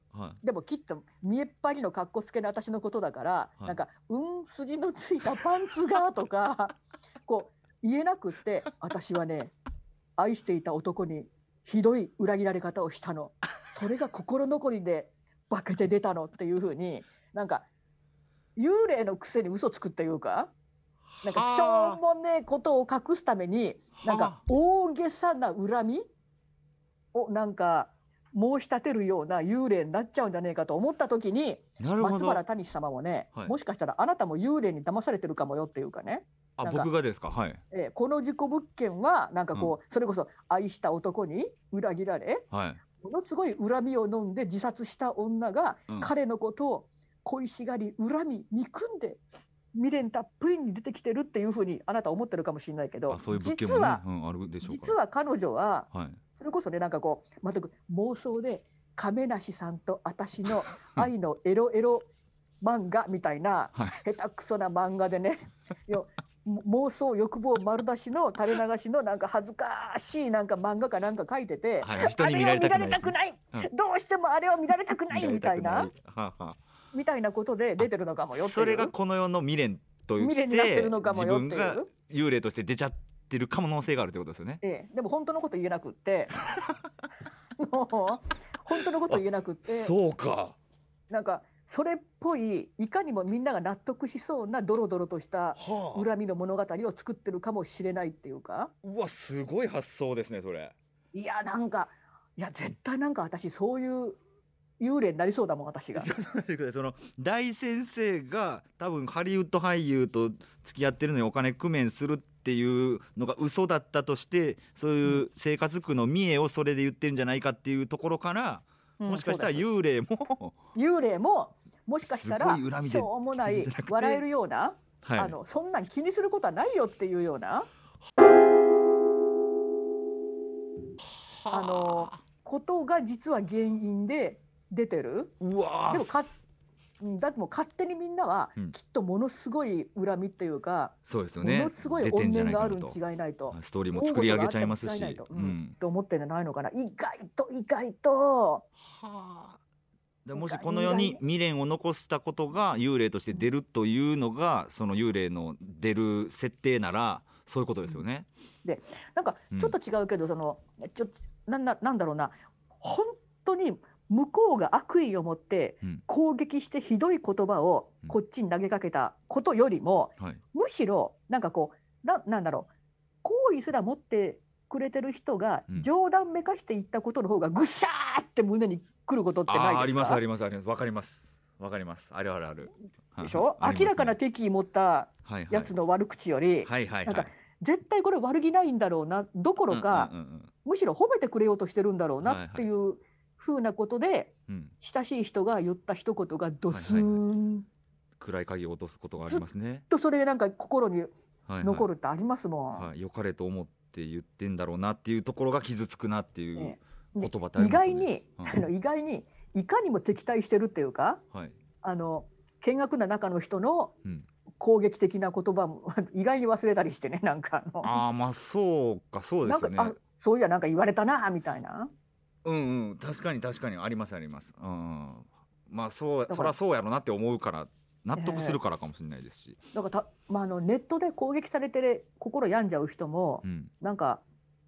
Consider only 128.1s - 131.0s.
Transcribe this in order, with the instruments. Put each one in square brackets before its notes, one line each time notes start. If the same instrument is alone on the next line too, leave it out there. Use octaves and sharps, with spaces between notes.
[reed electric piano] C4 E4 F4 G4 G#4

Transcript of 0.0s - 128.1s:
はい。でもきっと見えっ張りの格好つけの私のことだから、はい。なんか「うん筋のついたパンツが」とかこう言えなくって私はね愛していた男にひどい裏切られ方をしたの。それが心残りで化けて出たのっていうふうになんか幽霊のくせに嘘つくっていうかなんかしょうもねえことを隠すためになんか大げさな恨みをなんか申し立てるような幽霊になっちゃうんじゃねえかと思った時に松原谷様もね、はい。もしかしたらあなたも幽霊に騙されてるかもよっていうかね、あ僕がですか？はい。えーこの事故物件はなんかこう、それこそ愛した男に裏切られはい。ものすごい恨みを飲んで自殺した女が、うん。彼のことを恋しがり恨み憎んで未練たっぷりに出てきてるっていうふうにあなた思ってるかもしれないけどあそういう物件もね実は、うん、あるでしょうか実は彼女ははい。それこそねなんかこう全く妄想で亀梨さんと私の愛のエロエロ漫画みたいなはい。下手くそな漫画でね妄想欲望丸出しの垂れ流しのなんか恥ずかしいなんか漫画かなんか書いてて、はい人に見られたくないあれを見られたくない、うん。どうしてもあれを見られたくないみたいな。はあはみたいなことで出てるのかもよそれがこの世の未練として未練になってるのかもよっていう。自分が幽霊として出ちゃってる可能性があるってことですよね。ええ、でも本当のこと言えなくって。もう本当のこと言えなくって。そうか。なんかそれっぽいいかにもみんなが納得しそうなドロドロとしたはあ。恨みの物語を作ってるかもしれないっていうか。うわすごい発想ですねそれ。いやなんかいや絶対なんか私そういう幽霊になりそうだもん私が。その大先生が多分ハリウッド俳優と付き合ってるのにお金工面するっていうのが嘘だったとしてそういう生活苦の見栄をそれで言ってるんじゃないかっていうところから、うん。もしかしたら幽霊も、だ幽霊ももしかしたらしょうもない笑えるような、はい、あのそんなん気にすることはないよっていうような